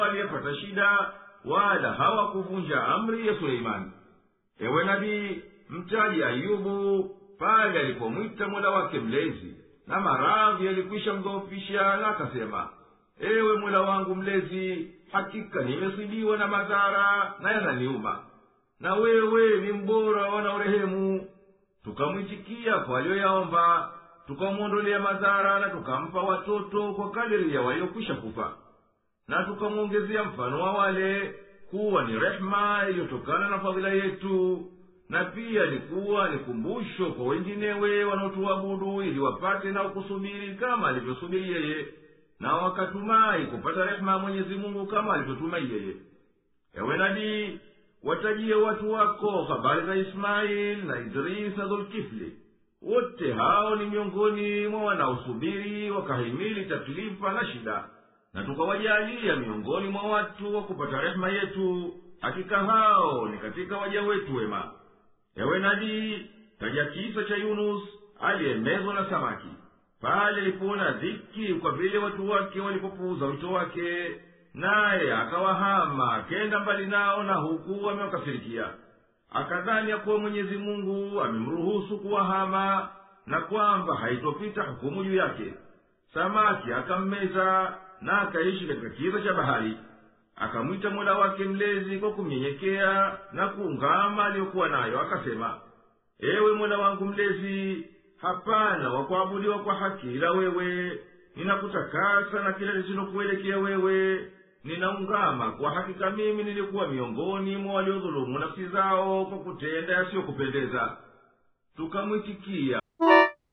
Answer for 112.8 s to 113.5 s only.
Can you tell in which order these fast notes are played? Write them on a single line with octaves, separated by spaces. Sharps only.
E4 F#4 A#5 D5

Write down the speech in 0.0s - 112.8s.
aliyepata shida wala hawakuvunja amri ya suleimani. Ewe nabii mtaji ayubu pale alipomwita mola wake mlezi na maradhi yalikwisha mdhoofisha na akasema ewe mola wangu mlezi hakika nimezidiwa na madhara na yananiuma. Na wewe ni mbora wanaorehemu. Tukamwitikia kwa aliyoyaomba tukamwondolea madhara na tukampa watoto kwa kadiri ya waliokwisha kufa. Na tukamwongezea mfano wa wale kuwa ni rehema iliyotokana na fadhila yetu na pia likuwa ni kumbusho kwa wenginewe wanaotuabudu ili wapate na ukusubiri kama alivyosubiri yeye na wakatumai kupata rehema ya mwenyezi mungu kama alivyotumai yeye. Ewe nabii watajie watu wako habari za ismaili na idrisa dhulkifli. Wote hao ni miongoni mwa wanaosubiri wakahimili taklifa na shida. Na tukawajalia miongoni mwa watu wa kupata rehema yetu hakika hao ni katika waja wetu wema. Ewe nabii taja kisa cha yunus aliyemezwa na samaki pale alipoona dhiki kwa vile watu wake walipopuuza wito wake naye akawahama akenda mbali nao na huku amewakasirikia. Akadhani ya kuwa mwenyezi mungu amemruhusu kuwahama na kwamba haitopita hukumu juu yake. Samaki akammeza na akaishi katika kiza cha bahari. Akamwita mola wake mlezi kwa kumnyenyekea na kuungama aliyokuwa nayo akasema ewe mola wangu mlezi hapana wakuabudiwa kwa haki ila wewe. Ninakutakasa na kila lisilokuelekea wewe. Ninaungama kwa hakika mimi nilikuwa miongoni mwa waliodhulumu nafsi zao kwa kutenda yasiyokupendeza. Tukamwitikia